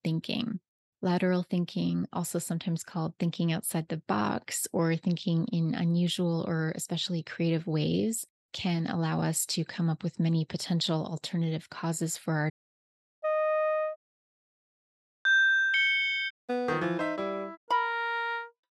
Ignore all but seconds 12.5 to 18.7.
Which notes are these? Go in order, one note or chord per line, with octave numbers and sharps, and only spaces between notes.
D#5
G6
C#7 G7
B3
D#3 F3
E3 F3
D#4 C5 E5
G3 E4
A#4 B5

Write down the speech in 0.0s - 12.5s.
thinking. Lateral thinking, also sometimes called thinking outside the box or thinking in unusual or especially creative ways, can allow us to come up with many potential alternative causes for our